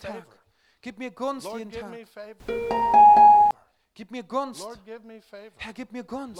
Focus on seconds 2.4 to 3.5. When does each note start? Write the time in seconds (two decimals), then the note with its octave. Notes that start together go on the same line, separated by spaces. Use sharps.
2.48 A#4
2.71 A#5
2.94 G#5
3.17 G#5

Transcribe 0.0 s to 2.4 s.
Tag. Gib mir Gunst Lord, jeden Tag.